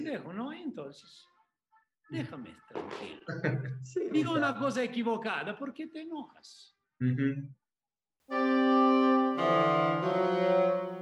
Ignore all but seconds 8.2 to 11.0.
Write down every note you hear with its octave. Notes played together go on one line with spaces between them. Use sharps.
C4 G4 D5
D3 E3 F3
F3 F#3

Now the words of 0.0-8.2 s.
pendejo, ¿no? Entonces, déjame tranquilo. Sí, Digo una cosa equivocada, ¿por qué te enojas? Ujú.